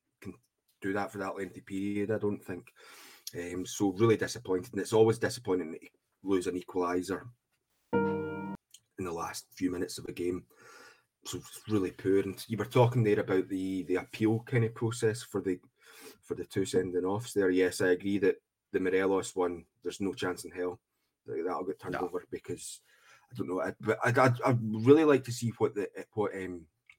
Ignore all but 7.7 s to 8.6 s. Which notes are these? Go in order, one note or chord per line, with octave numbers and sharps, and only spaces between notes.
G2 D#3 A#4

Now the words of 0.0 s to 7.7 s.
can do that for that lengthy period, I don't think. Um, so really disappointed. And it's always disappointing to lose an equaliser